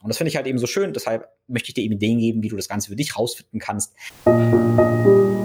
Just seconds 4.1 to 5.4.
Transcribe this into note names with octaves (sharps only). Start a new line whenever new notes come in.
A#2 D#5
A#2
A#2 D#5
G3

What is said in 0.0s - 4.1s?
Und das finde ich halt eben so schön. Deshalb möchte ich dir eben Ideen geben, wie du das Ganze für dich rausfinden kannst,